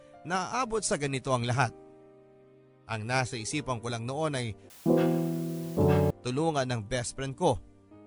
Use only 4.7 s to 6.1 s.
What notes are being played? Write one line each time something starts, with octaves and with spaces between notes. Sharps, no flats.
E3 B3 F#4 C5
F#2 D3 F#3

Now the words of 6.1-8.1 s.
tulungan ng best friend ko.